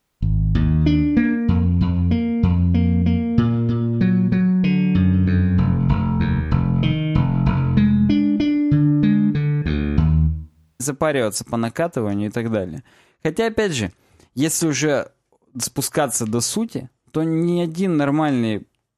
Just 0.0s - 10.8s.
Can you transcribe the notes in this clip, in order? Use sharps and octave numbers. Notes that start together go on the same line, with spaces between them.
G#1
D#2
D4
A#3
F2
F2
A#3
F2
A#3
A#3
A#2
A#2
F#3
F#3
D3
F#2
F2
F1
F1
D#2
F1
D#3
F1
F1
G#3
D4
D4
D3
G#3
D3
D2
D#2